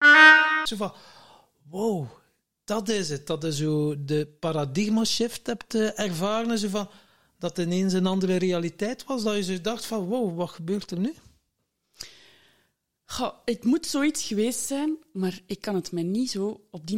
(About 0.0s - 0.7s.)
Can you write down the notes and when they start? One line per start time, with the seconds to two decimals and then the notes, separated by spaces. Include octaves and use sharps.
0.02 D4
0.15 D#4